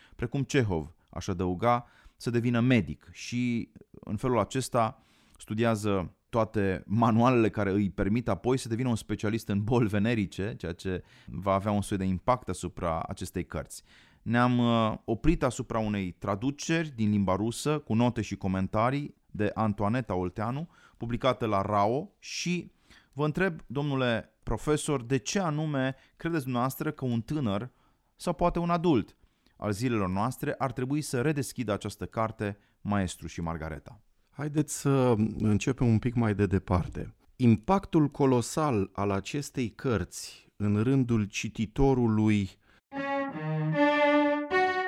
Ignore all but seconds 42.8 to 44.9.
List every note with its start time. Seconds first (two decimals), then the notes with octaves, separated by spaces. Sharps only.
42.96 C#4
43.32 D#3
43.76 D4
44.52 F#4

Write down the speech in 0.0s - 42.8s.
precum Cehov aș adăuga, să devină medic și în felul acesta studiază toate manualele care îi permit apoi să devină un specialist în boli venerice, ceea ce va avea un soi de impact asupra acestei cărți. Ne-am uh, oprit asupra unei traduceri din limba rusă cu note și comentarii de Antoaneta Olteanu, publicată la RAO și vă întreb, domnule profesor, de ce anume credeți dumneavoastră că un tânăr sau poate un adult al zilelor noastre ar trebui să redeschidă această carte Maestru și Margareta? Haideți să începem un pic mai de departe. Impactul colosal al acestei cărți în rândul cititorului